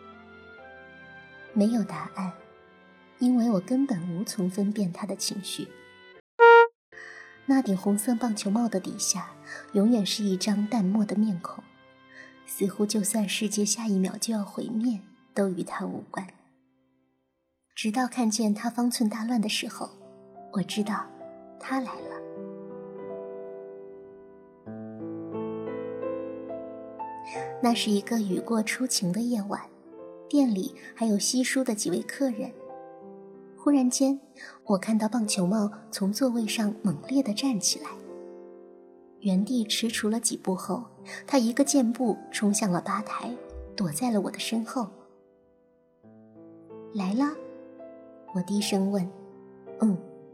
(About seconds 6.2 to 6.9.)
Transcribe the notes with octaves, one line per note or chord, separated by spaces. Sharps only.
A#4